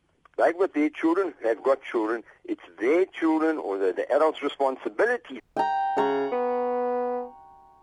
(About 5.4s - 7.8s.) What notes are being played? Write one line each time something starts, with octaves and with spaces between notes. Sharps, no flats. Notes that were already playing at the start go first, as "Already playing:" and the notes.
G5 A#5
C#3 F#5 A#5 C#6
B3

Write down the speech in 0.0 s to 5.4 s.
like with their children, they've got children, it's their children or the, the adult's responsibility